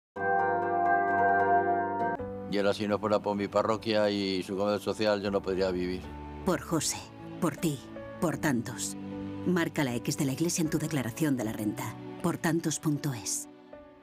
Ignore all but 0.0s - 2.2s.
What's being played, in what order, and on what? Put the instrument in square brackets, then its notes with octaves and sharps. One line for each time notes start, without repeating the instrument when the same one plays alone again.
[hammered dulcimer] G2 F3 G4 C5
F4 A#4
G4 C5
G4 C5
G2 F3 C5
A#4
G4
F4 A#4
A#2 F3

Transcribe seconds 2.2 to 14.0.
Y ahora si no fuera por mi parroquia y su comedor social yo no podría vivir. Por José, por ti, por tantos. Marca la X de la iglesia en tu declaración de la renta. Por tantos.es.